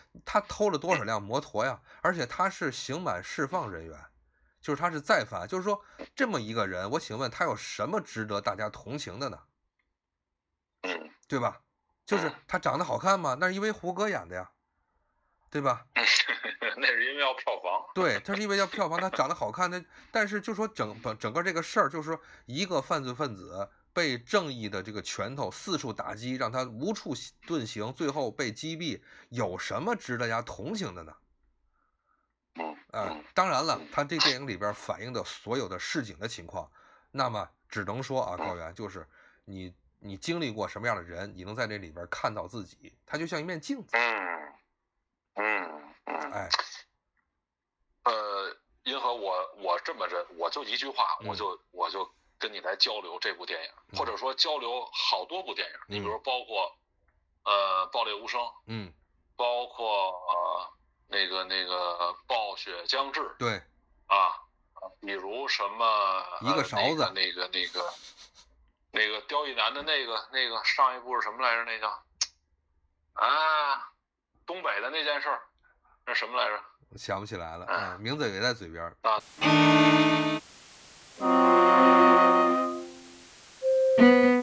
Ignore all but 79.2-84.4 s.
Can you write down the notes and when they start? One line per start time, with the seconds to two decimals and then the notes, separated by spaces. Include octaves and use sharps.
79.41 D#3 A3 D4 D#4
81.22 F#3 C4 F4 D#5
83.63 C5
83.97 B3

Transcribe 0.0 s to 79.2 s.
他偷了多少辆摩托呀？而且他是刑满释放人员，就是他是再犯，就是说这么一个人，我请问他有什么值得大家同情的呢？对吧？就是他长得好看吗？那是因为胡歌演的呀，对吧？那是因为要票房，对他是因为要票房，他长得好看，他但是就说整本整个这个事儿，就是说一个犯罪分子被正义的这个拳头四处打击，让他无处遁形，最后被击毙，有什么值得大家同情的呢？啊，当然了，他这电影里边反映的所有的市井的情况，那么只能说啊，高原就是你你经历过什么样的人，你能在这里边看到自己，它就像一面镜子。嗯嗯，哎，呃，银河，我我这么着，我就一句话，我就我就跟你来交流这部电影，或者说交流好多部电影，你比如包括呃《爆裂无声》，嗯，包括呃那个那个《暴雪将至》，对，啊，比如什么一个勺子，那个那个那个刁亦男的那个那个上一部是什么来着？那叫啊。东北的那件事儿，那什么来着？想不起来了，嗯，名字也在嘴边啊。